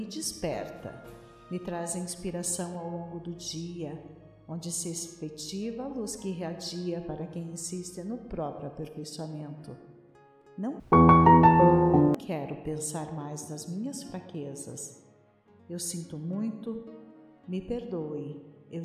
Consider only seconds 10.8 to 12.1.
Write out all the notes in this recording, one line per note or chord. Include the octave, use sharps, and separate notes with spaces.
E2 C#6
C#6
E2 A#5
A5
F3
D3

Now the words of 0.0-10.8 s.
desperta, me traz a inspiração ao longo do dia, onde se efetiva a luz que irradia para quem insiste no próprio aperfeiçoamento. Não